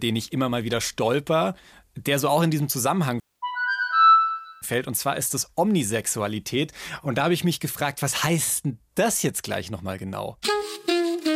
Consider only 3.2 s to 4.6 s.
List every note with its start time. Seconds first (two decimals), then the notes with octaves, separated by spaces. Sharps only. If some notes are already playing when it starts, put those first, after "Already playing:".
3.42 B5
3.55 F#6
3.67 G6
3.80 F#6
3.92 E6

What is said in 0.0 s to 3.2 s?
den ich immer mal wieder stolper der so auch in diesem Zusammenhang